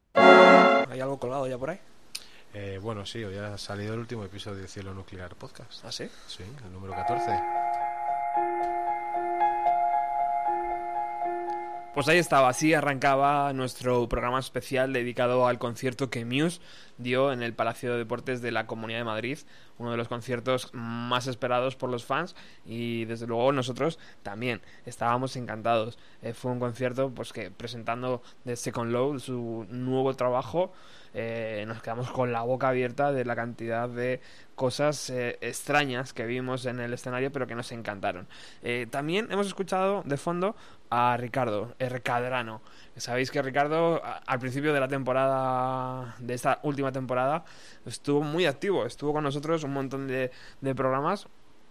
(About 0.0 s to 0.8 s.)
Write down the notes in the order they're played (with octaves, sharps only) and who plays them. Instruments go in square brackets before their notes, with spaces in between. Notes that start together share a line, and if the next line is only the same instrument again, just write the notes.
[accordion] F#3 C#4 [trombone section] A3 A#3 C4 [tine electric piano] C#5 [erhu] F5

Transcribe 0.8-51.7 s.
¿Hay algo colgado ya por ahí? Eh, bueno, sí, hoy ha salido el último episodio de Cielo Nuclear Podcast. ¿Ah, sí? Sí, el número 14. Pues ahí estaba, así arrancaba nuestro programa especial dedicado al concierto que Muse dio en el Palacio de Deportes de la Comunidad de Madrid, uno de los conciertos más esperados por los fans y desde luego nosotros también estábamos encantados. Eh, fue un concierto pues que presentando The Second Low, su nuevo trabajo, eh, nos quedamos con la boca abierta de la cantidad de cosas eh, extrañas que vimos en el escenario, pero que nos encantaron. Eh, también hemos escuchado de fondo a Ricardo, R. Cadrano. Sabéis que Ricardo, al principio de la temporada, de esta última temporada, estuvo muy activo, estuvo con nosotros un montón de, programas